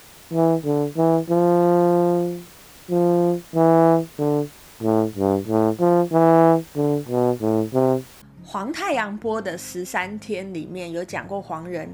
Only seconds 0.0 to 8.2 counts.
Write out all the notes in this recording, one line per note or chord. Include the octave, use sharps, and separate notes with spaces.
E3
D3
E3
F3
F3
E3
D3
A2
G2
A2
F3
E3
D3
B2
A2
C3